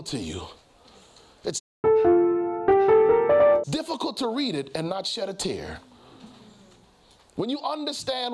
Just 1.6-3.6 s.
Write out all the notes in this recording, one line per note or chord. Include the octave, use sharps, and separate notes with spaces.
A4
F4
G4
A4
A#4
D5
D5